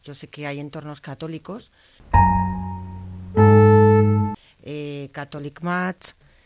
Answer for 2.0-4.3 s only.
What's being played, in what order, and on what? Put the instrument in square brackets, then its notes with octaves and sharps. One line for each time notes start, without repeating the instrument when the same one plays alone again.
[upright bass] F#2 [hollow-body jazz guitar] G#5 A#5
[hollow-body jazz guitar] G#2 [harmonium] A4